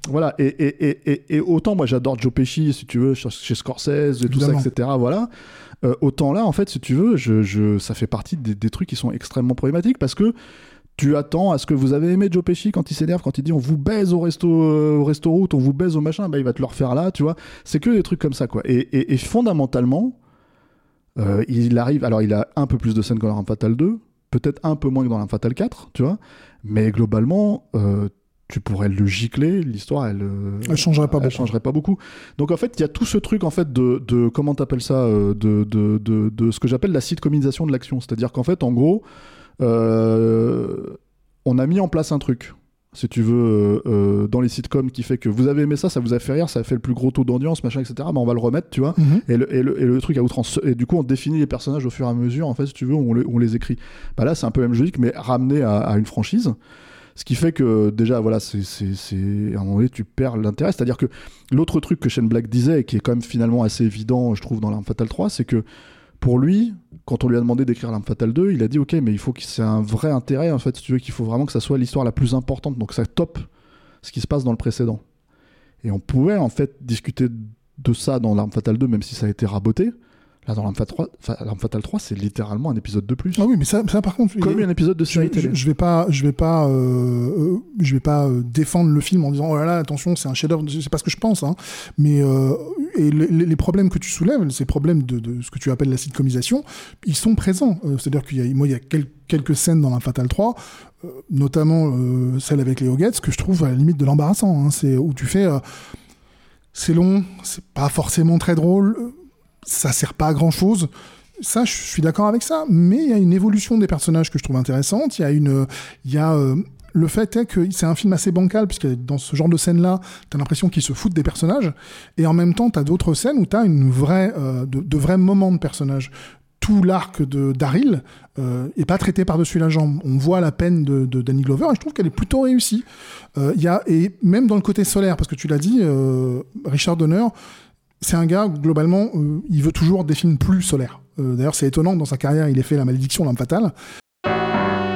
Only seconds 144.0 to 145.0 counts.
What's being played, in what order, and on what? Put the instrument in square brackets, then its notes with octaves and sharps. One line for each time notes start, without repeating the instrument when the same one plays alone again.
[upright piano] A1 [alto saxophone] F#4
[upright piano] G2